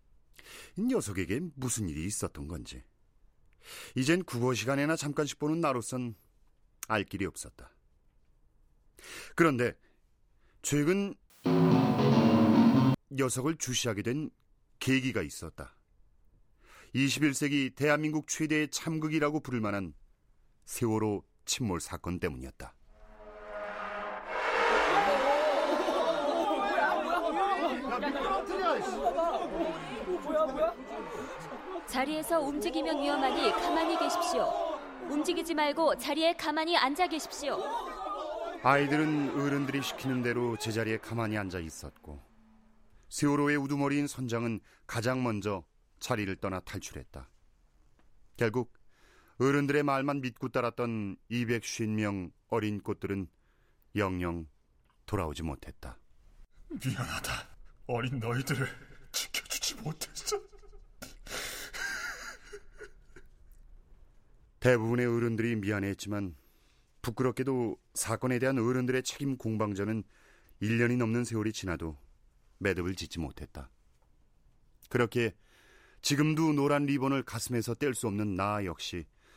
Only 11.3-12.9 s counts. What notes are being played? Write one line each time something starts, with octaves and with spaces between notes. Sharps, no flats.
E3 C4 F#4 A#4
D2 B2 A3 F#5 A5
C#3 G#4 B4 F5
A3 A#3 D#4 F4 A4 C#5
A#3 C#4 A#5
C3 C4 C6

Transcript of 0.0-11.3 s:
이 녀석에게 무슨 일이 있었던 건지. 이젠 국어 시간에나 잠깐씩 보는 나로선 알 길이 없었다. 그런데 최근